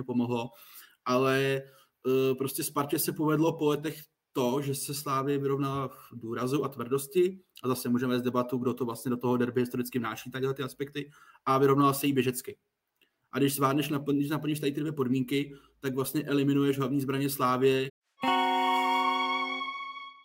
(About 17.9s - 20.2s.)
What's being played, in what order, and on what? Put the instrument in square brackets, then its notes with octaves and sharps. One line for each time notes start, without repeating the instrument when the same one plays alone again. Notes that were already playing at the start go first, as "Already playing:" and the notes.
[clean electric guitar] C4 F#4 [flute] A#5 [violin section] C#6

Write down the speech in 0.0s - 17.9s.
pomohlo. Ale uh, prostě Spartě se povedlo po letech to, že se Slávě vyrovnala v důrazu a tvrdosti a zase můžeme vést debatu, kdo to vlastně do toho derby historicky vnáší, takhle ty aspekty, a vyrovnala se jí běžecky. A když zvládneš, naplníš, naplníš tady ty dvě podmínky, tak vlastně eliminuješ hlavní zbraně Slávě,